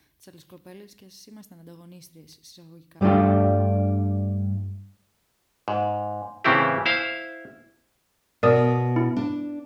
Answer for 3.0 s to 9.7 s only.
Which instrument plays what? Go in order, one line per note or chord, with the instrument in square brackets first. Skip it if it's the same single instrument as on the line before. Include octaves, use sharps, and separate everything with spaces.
[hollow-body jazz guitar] G2 G3 A3 D4 F4
[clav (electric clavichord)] G#2
A2 C#3 E3 C4 E4 G4
E4 C5 F5
[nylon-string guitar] B2 [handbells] A#4 D5 D#6
[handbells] E4
[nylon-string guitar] D4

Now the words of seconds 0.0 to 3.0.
τις άλλες κοπέλες και ας ήμασταν ανταγωνίστριες συσσαγωγικά.